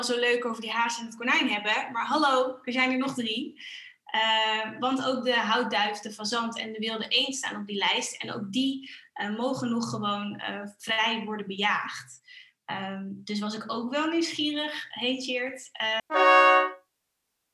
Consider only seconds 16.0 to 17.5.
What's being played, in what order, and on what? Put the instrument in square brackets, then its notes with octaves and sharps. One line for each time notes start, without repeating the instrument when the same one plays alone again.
[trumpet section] D#4 F#4 C#5 F#5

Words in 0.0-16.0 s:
zo leuk over die haas en het konijn hebben. Maar hallo, er zijn er nog drie. Uh, want ook de houtduif, de fazant en de wilde eend staan op die lijst. En ook die uh, mogen nog gewoon uh, vrij worden bejaagd. Um, dus was ik ook wel nieuwsgierig, hey